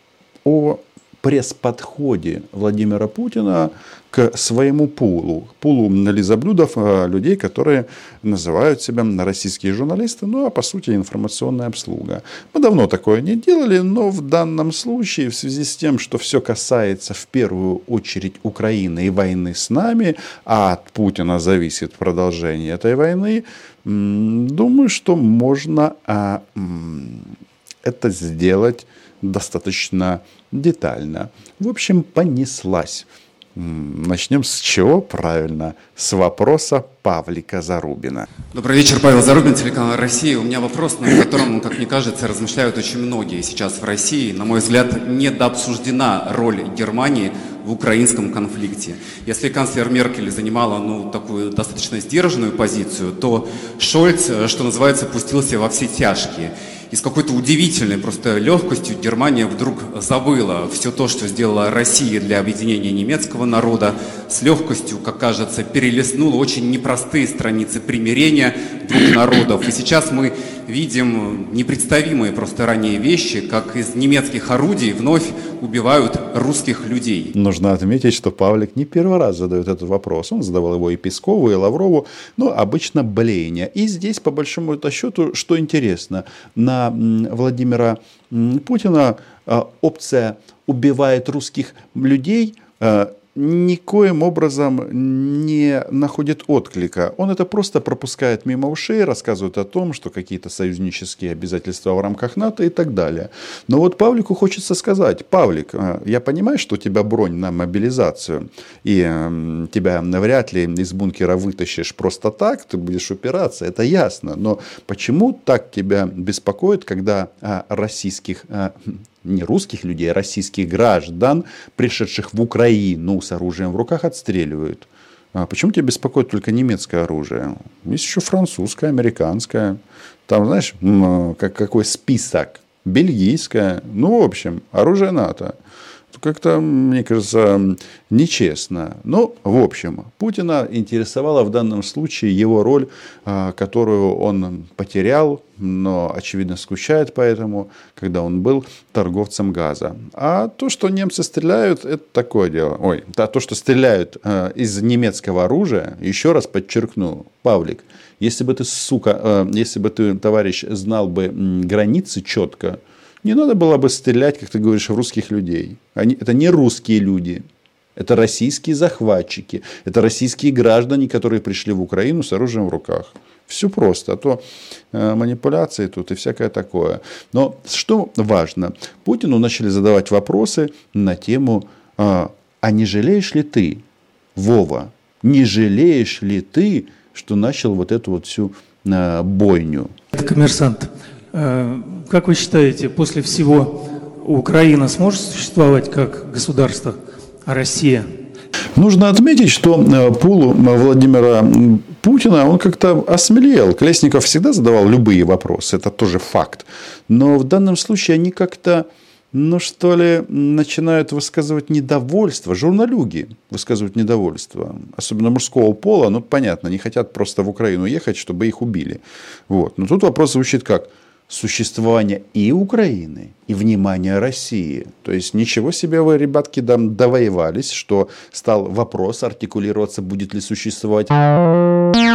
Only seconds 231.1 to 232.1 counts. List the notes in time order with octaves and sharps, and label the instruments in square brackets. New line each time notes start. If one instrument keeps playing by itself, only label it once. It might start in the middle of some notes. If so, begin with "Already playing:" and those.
Already playing: [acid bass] D3
F3
E3
F3
A#3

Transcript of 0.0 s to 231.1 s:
о пресс-подходе Владимира Путина к своему пулу, пулу лизоблюдов, а, людей, которые называют себя российские журналисты, ну а по сути информационная обслуга. Мы давно такое не делали, но в данном случае, в связи с тем, что все касается в первую очередь Украины и войны с нами, а от Путина зависит продолжение этой войны, думаю, что можно а, это сделать достаточно детально. В общем, понеслась. Начнем с чего? Правильно, с вопроса Павлика Зарубина. Добрый вечер, Павел Зарубин, телеканал «Россия». У меня вопрос, над которым, как мне кажется, размышляют очень многие сейчас в России. На мой взгляд, недообсуждена роль Германии в украинском конфликте. Если канцлер Меркель занимала ну, такую достаточно сдержанную позицию, то Шольц, что называется, пустился во все тяжкие. И с какой-то удивительной просто легкостью Германия вдруг забыла все то, что сделала Россия для объединения немецкого народа, с легкостью, как кажется, перелистнула очень непростые страницы примирения двух народов. И сейчас мы видим непредставимые просто ранее вещи, как из немецких орудий вновь убивают русских людей. Нужно отметить, что Павлик не первый раз задает этот вопрос. Он задавал его и Пескову, и Лаврову, но обычно блеяния. И здесь, по большому счету, что интересно, на Владимира Путина а, опция убивает русских людей а, никоим образом не находит отклика. Он это просто пропускает мимо ушей, рассказывает о том, что какие-то союзнические обязательства в рамках НАТО и так далее. Но вот Павлику хочется сказать, Павлик, э, я понимаю, что у тебя бронь на мобилизацию, и эм, тебя навряд ли из бункера вытащишь просто так, ты будешь упираться, это ясно. Но почему так тебя беспокоит, когда э, российских э, не русских людей, а российских граждан, пришедших в Украину с оружием в руках, отстреливают. А почему тебя беспокоит только немецкое оружие? Есть еще французское, американское. Там, знаешь, как, какой список. Бельгийское. Ну, в общем, оружие НАТО как-то, мне кажется, нечестно. Но, ну, в общем, Путина интересовала в данном случае его роль, а, которую он потерял, но, очевидно, скучает поэтому, когда он был торговцем газа. А то, что немцы стреляют, это такое дело. Ой, да, то, что стреляют а, из немецкого оружия, еще раз подчеркну, Павлик, если бы ты, сука, а, если бы ты, товарищ, знал бы границы четко, не надо было бы стрелять, как ты говоришь, в русских людей. Они, это не русские люди. Это российские захватчики. Это российские граждане, которые пришли в Украину с оружием в руках. Все просто. А то э, манипуляции тут и всякое такое. Но что важно? Путину начали задавать вопросы на тему, э, а не жалеешь ли ты, Вова, не жалеешь ли ты, что начал вот эту вот всю э, бойню? Коммерсант. Э, как вы считаете, после всего Украина сможет существовать как государство, а Россия? Нужно отметить, что э, пул Владимира Путина, он как-то осмелел. Колесников всегда задавал любые вопросы, это тоже факт. Но в данном случае они как-то, ну что ли, начинают высказывать недовольство. Журналюги высказывают недовольство. Особенно мужского пола, ну понятно, не хотят просто в Украину ехать, чтобы их убили. Вот. Но тут вопрос звучит как– существования и Украины, и внимания России. То есть ничего себе вы, ребятки, там довоевались, что стал вопрос артикулироваться, будет ли существовать